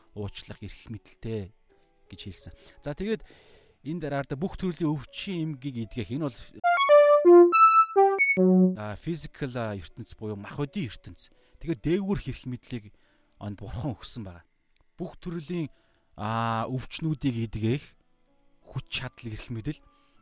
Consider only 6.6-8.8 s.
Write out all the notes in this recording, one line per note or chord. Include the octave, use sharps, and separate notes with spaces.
F5
C#6
D5
F4
E6
G4
C#7
F#3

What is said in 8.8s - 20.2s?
физикал ертөнц буюу мах бодийн ертөнц. Тэгээд дээгүүр хэрэг мэдлийг он бурхан өгсөн байгаа. Бүх төрлийн өвчнүүдийг эдгэх хүч чадал гэх мэдэл